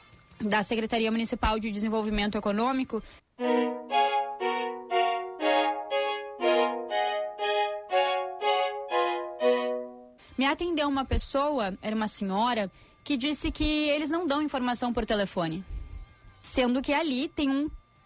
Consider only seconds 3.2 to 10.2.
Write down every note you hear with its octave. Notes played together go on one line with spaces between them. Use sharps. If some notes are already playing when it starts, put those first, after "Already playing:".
B3 D#4 A#4
G#4 C#5 F5 G#5
B3 F#4 A#4
F#4 A#4 F5
D#4 G#4 C#5 F5 G#5
G#4 C#5 G#5
B3 F4 A#4 D#5 G#5
G#4 D#5 F#5
G#4 D#5 G#5
F#4 C#5 F5 G#5
G#4 C#5 F#5
F4 B4 D#5 G#5
B3 F#4 B4 D#5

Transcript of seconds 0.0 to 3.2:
da Secretaria Municipal de Desenvolvimento Econômico.